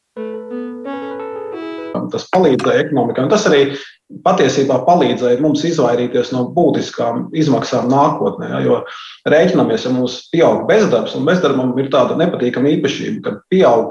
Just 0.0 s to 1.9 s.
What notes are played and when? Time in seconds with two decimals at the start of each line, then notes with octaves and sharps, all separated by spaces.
0.17 A3 B4
0.34 A4
0.51 B3
0.85 C#4 C#5
0.93 B4
1.02 A4
1.11 B4
1.19 A4
1.36 G#4
1.53 E4 F#4
1.62 G#4
1.78 B4